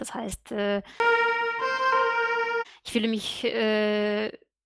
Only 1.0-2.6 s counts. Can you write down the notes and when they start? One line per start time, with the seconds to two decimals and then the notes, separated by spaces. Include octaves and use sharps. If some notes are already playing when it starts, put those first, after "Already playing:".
Already playing: A#4
1.60 C5
1.92 A#4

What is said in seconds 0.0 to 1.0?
Das heißt, äh,